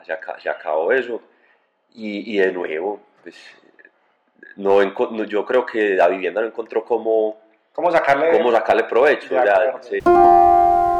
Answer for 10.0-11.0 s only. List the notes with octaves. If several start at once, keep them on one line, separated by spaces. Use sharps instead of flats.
F4
G4
A#5